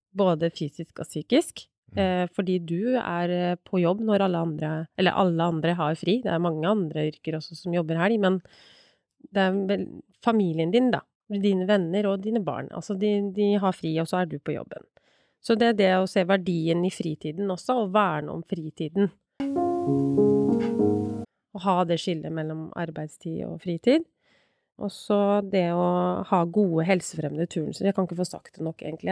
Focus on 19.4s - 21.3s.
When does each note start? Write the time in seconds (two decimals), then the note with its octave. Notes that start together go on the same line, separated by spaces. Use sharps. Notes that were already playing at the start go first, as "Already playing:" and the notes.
Already playing: C#4
19.56 F4
19.86 C#3
20.17 G#3
20.48 A#3
20.79 G#2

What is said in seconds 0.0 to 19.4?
Både fysisk og psykisk. Eh, fordi du er eh, på jobb når alle andre Eller alle andre har fri. Det er mange andre yrker også som jobber helg, men det er vel familien din, da. Dine venner og dine barn. Altså, de, de har fri, og så er du på jobben. Så det er det å se verdien i fritiden også, og verne om fritiden.